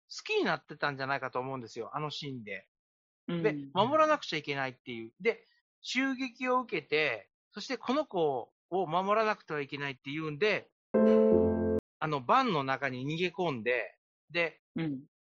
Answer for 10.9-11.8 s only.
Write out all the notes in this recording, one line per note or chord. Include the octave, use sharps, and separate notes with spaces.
A3 C5
F2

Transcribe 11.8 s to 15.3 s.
あの、バンの中に逃げ込んで、で、うん